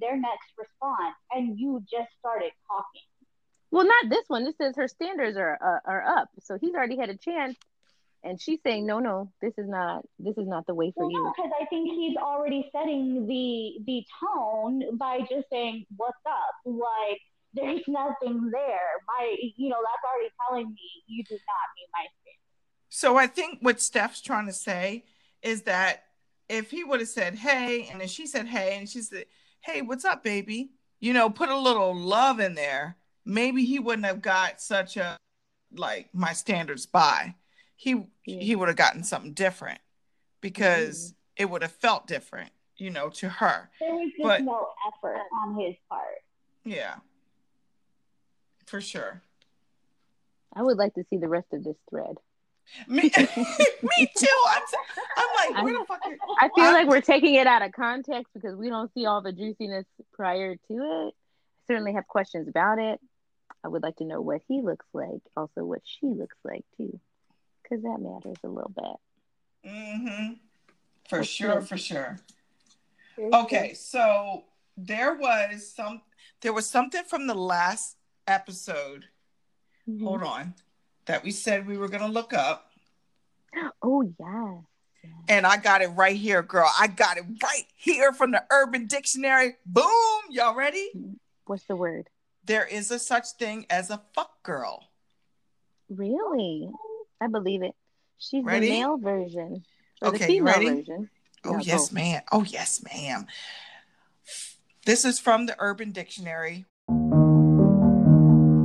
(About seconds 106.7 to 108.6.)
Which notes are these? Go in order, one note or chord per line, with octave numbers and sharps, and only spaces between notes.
D#2
D#3
D#2
G3
D#2
D#3
D#2